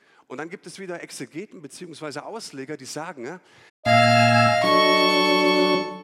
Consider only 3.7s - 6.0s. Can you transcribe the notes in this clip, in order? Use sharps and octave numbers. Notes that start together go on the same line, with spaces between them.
A#2 D#5 F5 G#5 E6
F#3 D4 A4 C#6